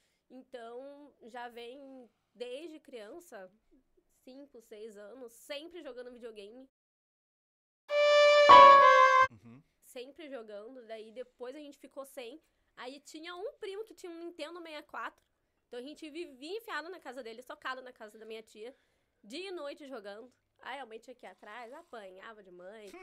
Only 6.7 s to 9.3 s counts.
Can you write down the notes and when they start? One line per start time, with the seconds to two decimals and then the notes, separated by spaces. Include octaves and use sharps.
7.93 D5
8.49 C#5 B5 C#6
8.81 C5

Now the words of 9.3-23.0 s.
Uhum. Sempre jogando. Daí depois a gente ficou sem. Aí tinha um primo que tinha um Nintendo 64. Então a gente vivia enfiado na casa dele, socado na casa da minha tia, dia e noite jogando. Aí a mãe tinha que ir atrás, apanhava de mãe,